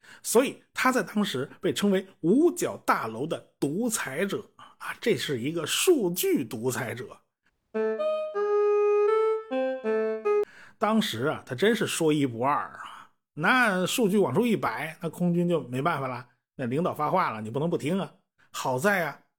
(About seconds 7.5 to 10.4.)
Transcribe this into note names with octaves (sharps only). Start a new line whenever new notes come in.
A3
D#5
G#4
A4
C4
A3
G#4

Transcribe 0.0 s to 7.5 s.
所以他在当时被称为五角大楼的独裁者啊，这是一个数据独裁者。